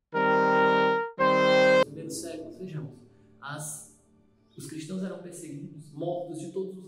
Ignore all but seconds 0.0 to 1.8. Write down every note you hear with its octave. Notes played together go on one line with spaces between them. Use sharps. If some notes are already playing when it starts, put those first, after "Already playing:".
D#3 G3 C4 A#4
D#3 G3 C4 C5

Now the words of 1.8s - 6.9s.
primeiros séculos, vejamos, as, os cristãos eram perseguidos, mortos de todos os